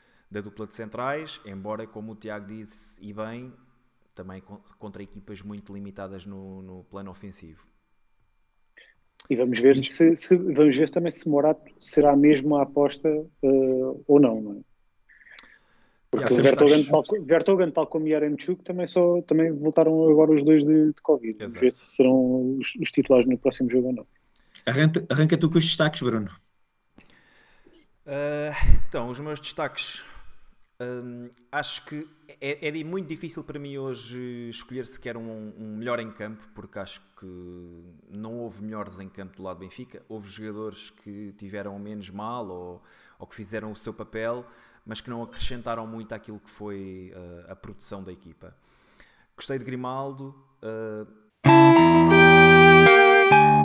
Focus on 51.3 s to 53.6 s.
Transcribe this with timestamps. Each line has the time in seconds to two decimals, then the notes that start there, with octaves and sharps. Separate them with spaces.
51.46 C#3 E4 A5
51.77 E2 A#5
52.09 G4 G5
52.86 A#4 F5
53.31 D2 G#5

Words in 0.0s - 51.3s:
da dupla de centrais, embora, como o Tiago disse, e bem, também con- contra equipas muito limitadas no, no plano ofensivo. E vamos ver se, se- vamos ver também se Morato será mesmo a aposta eh, ou não, não é? Porque o Vertogen, tal, Vertogen, tal como Yaremchuk, também, só, também voltaram agora os dois de, de Covid. Exato. ver se serão os, os titulares no próximo jogo ou não. Arranca, arranca tu com os destaques, Bruno. Ah, então, os meus destaques. Hum, acho que é, é muito difícil para mim hoje escolher sequer um, um melhor em campo, porque acho que não houve melhores em campo do lado do Benfica. Houve jogadores que tiveram menos mal ou, ou que fizeram o seu papel, mas que não acrescentaram muito àquilo que foi ah, a produção da equipa. Gostei de Grimaldo, ah,